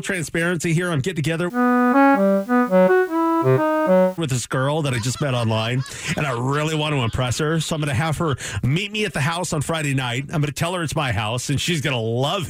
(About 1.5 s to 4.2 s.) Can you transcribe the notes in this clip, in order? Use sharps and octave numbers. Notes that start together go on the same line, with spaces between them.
B3
C#4
G3
B3
F#3
F#4
E4
C3
D#4
F#3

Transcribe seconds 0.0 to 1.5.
transparency here. I'm getting together